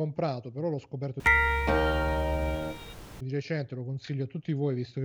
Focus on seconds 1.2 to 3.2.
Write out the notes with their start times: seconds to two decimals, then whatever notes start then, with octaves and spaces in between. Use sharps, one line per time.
1.26 C#2 A#4 B6 C7
1.67 D#2 D#4